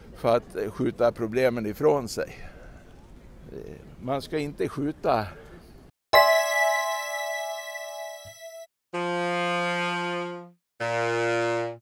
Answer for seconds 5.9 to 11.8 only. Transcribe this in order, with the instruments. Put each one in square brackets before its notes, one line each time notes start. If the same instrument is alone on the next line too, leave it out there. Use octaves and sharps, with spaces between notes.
[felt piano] D5 G#5 C6 [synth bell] E5 B6
[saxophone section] F3
A#2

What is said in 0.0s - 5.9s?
för att skjuta problemen ifrån sig. Man ska inte skjuta